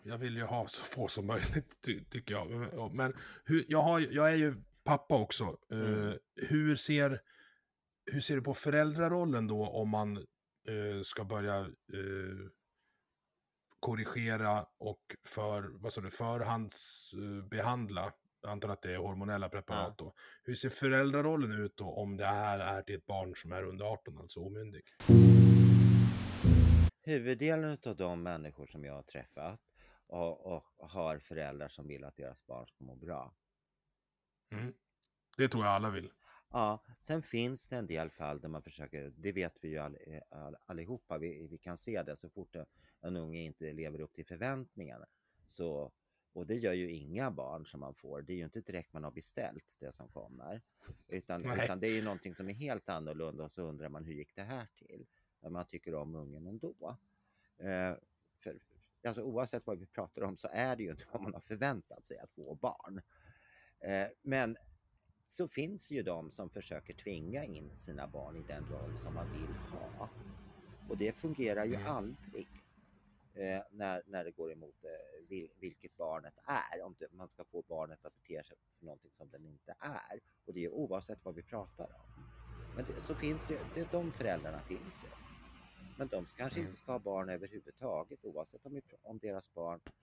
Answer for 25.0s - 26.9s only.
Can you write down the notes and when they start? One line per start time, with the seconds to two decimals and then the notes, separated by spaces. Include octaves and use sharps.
25.09 F#2 A#2
26.44 A1 E2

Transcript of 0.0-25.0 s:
Jag vill ju ha så få som möjligt, ty tycker jag. Men hur, jag, har, ju- jag är ju pappa också. Eh, Mm. hur, ser, hur ser du på föräldrarollen då om man eh, ska börja eh, korrigera och för, vad sa du, förhandsbehandla? Jag antar att det är hormonella preparat då. Hur ser föräldrarollen ut då om det här är till ett barn som är under 18, alltså omyndig?